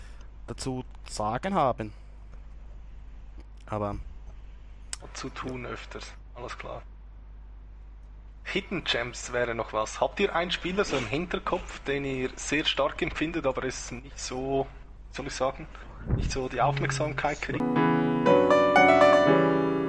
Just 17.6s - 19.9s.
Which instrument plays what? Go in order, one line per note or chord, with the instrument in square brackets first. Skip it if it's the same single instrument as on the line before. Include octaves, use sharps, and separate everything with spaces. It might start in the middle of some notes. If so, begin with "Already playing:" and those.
Already playing: [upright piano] C#3 E3 B3
C#3 E3 B3
G2 F#3 C#4 B4
D5
G2 F#3 C#4 F#5
E5
D5
D5
C#3 E3 G3 C#4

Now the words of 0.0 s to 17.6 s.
dazu sagen haben. Aber. Zu tun öfters, alles klar. Hidden Gems wäre noch was. Habt ihr einen Spieler so im Hinterkopf, den ihr sehr stark empfindet, aber es nicht so, soll ich sagen, nicht so die Aufmerksamkeit kriegt?